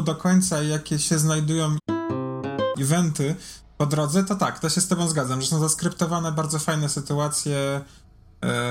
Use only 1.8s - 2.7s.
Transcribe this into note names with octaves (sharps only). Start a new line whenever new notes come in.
E4
C3
C#3
C5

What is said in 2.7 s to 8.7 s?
eventy po drodze, to tak, to się z tobą zgadzam, że są zaskryptowane bardzo fajne sytuacje yy,